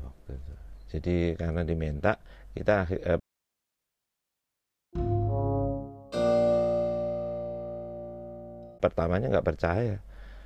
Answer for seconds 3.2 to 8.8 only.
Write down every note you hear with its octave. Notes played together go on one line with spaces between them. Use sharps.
G#1 D#4 F4
C#3
A#1 D4 C5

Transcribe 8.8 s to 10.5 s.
pertamanya nggak percaya.